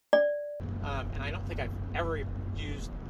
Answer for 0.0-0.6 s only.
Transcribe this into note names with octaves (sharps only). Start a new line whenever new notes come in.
D5